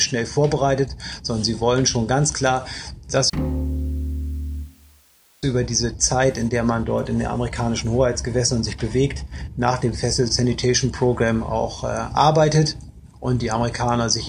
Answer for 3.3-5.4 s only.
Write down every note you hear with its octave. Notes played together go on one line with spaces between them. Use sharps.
D2 C4